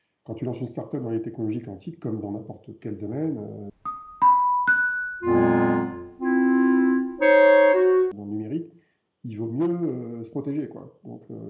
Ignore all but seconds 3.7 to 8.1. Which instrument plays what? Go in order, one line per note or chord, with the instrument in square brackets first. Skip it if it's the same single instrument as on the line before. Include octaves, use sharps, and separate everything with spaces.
[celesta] D#6
B5
F#6
[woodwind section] F2 A#2 F#3 G#3 B3 F4
C4 E4 F4
D#4 C5 C#5
F#4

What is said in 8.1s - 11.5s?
dans le numérique, il vaut mieux euh, se protéger. Quoi. Donc,